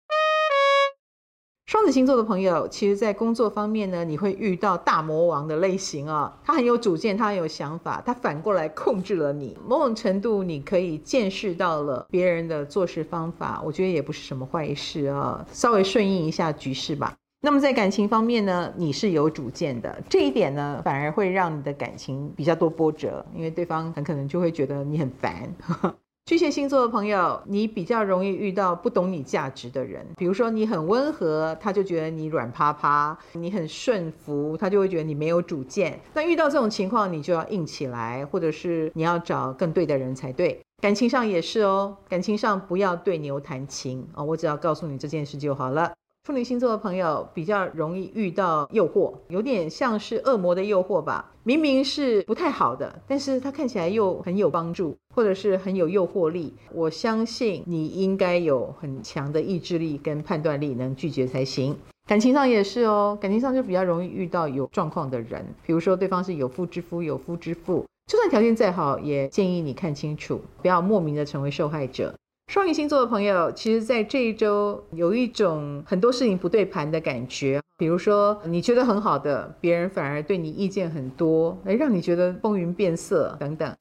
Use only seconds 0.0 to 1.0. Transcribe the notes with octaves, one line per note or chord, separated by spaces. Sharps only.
D#5
C#5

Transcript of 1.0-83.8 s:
双子星座的朋友，其实，在工作方面呢，你会遇到大魔王的类型啊、他很有主见，他很有想法，他反过来控制了你。某种程度，你可以见识到了别人的做事方法，我觉得也不是什么坏事啊、稍微顺应一下局势吧。那么在感情方面呢，你是有主见的，这一点呢，反而会让你的感情比较多波折，因为对方很可能就会觉得你很烦。巨蟹星座的朋友，你比较容易遇到不懂你价值的人。比如说，你很温和，他就觉得你软趴趴；你很顺服，他就会觉得你没有主见。那遇到这种情况，你就要硬起来，或者是你要找更对的人才对。感情上也是哦，感情上不要对牛弹琴哦，我只要告诉你这件事就好了。处女星座的朋友比较容易遇到诱惑，有点像是恶魔的诱惑吧。明明是不太好的，但是它看起来又很有帮助，或者是很有诱惑力。我相信你应该有很强的意志力跟判断力，能拒绝才行。感情上也是哦，感情上就比较容易遇到有状况的人，比如说对方是有妇之夫、有夫之妇，就算条件再好，也建议你看清楚，不要莫名的成为受害者。双鱼星座的朋友，其实，在这一周有一种很多事情不对盘的感觉。比如说，你觉得很好的，别人反而对你意见很多，哎让你觉得风云变色等等。